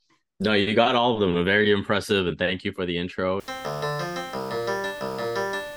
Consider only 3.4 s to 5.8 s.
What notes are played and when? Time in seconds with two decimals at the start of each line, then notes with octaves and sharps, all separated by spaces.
3.48 C4
3.65 D2
3.83 D3
4.00 F3
4.16 C4
4.34 C2
4.51 A#2
4.68 G3
4.84 D4
5.01 C2
5.19 A#2
5.36 G3
5.53 D4